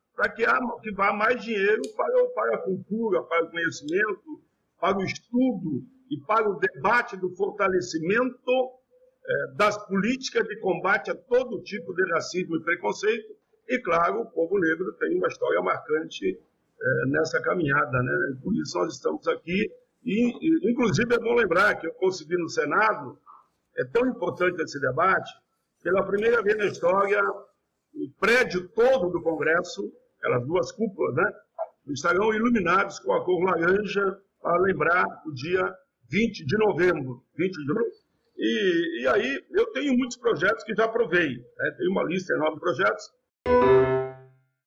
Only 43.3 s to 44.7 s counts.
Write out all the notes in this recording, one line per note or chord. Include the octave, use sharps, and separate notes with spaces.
B3
C3
C3